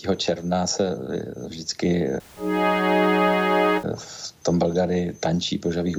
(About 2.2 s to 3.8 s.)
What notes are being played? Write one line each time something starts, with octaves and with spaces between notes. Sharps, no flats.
F#3 D#4 G#4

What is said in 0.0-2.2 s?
června se vždycky